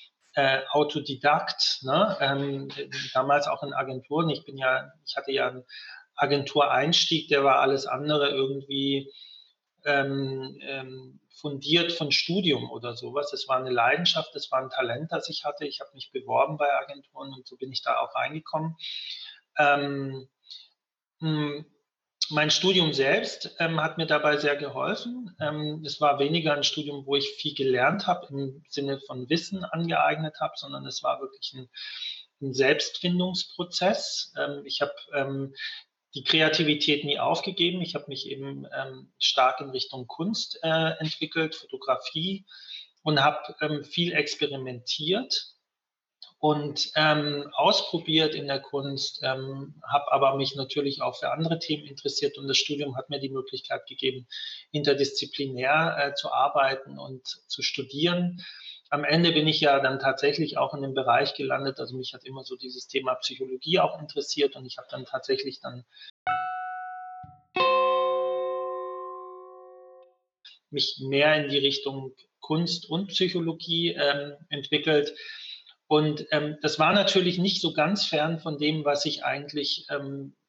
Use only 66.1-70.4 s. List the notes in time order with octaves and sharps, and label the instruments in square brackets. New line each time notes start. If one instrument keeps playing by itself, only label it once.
[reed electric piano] F#5 E6 F#6
[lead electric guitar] F#4 C5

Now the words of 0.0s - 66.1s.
äh, Autodidakt, ne? ähm, damals auch in Agenturen. Ich bin ja, ich hatte ja einen Agentureinstieg, der war alles andere irgendwie ähm, ähm, fundiert von Studium oder sowas. Es war eine Leidenschaft, es war ein Talent, das ich hatte. Ich habe mich beworben bei Agenturen und so bin ich da auch reingekommen. Ähm, hm, mein Studium selbst ähm, hat mir dabei sehr geholfen. Ähm, es war weniger ein Studium, wo ich viel gelernt habe im Sinne von Wissen angeeignet habe, sondern es war wirklich ein, ein Selbstfindungsprozess. Ähm, ich habe ähm, die Kreativität nie aufgegeben. Ich habe mich eben ähm, stark in Richtung Kunst äh, entwickelt, Fotografie und habe ähm, viel experimentiert und ähm, ausprobiert in der Kunst, ähm, habe aber mich natürlich auch für andere Themen interessiert und das Studium hat mir die Möglichkeit gegeben, interdisziplinär äh, zu arbeiten und zu studieren. Am Ende bin ich ja dann tatsächlich auch in dem Bereich gelandet, also mich hat immer so dieses Thema Psychologie auch interessiert und ich habe dann tatsächlich dann